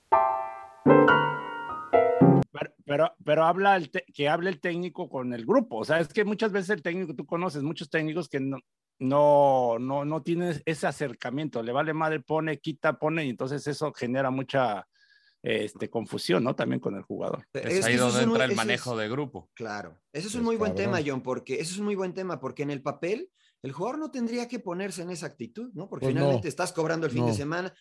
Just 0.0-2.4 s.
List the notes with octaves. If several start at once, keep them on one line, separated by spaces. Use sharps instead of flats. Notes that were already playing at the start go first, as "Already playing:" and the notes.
E5 G5 A5 C6 D6
D3 A#3 G4 A4 B4 C5
A#5 B5 C#6 F6 F#6
D#6
A#4 B4 E5 F5
C#3 F3 F#3 C#4 G4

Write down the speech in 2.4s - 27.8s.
Pero, pero, habla el que hable el técnico con el grupo, o sea, es que muchas veces el técnico, tú conoces muchos técnicos que no, no, no, no tienes ese acercamiento, le vale madre, pone, quita, pone, y entonces eso genera mucha, este, confusión, ¿no? También con el jugador. Es, ahí donde entra el manejo de grupo. Claro, ese es un muy buen tema, John, porque ese es un muy buen tema, porque en el papel el jugador no tendría que ponerse en esa actitud, ¿no? Porque pues finalmente estás cobrando el fin de semana,